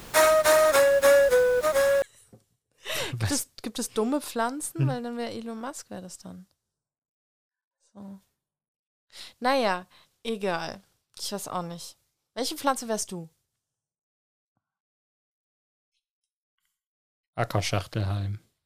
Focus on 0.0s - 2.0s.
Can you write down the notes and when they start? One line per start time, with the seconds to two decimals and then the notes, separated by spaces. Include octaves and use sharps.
0.15 D#5
0.45 D#5
0.73 C#5
1.02 C#5
1.31 B4
1.62 D#5
1.74 C#5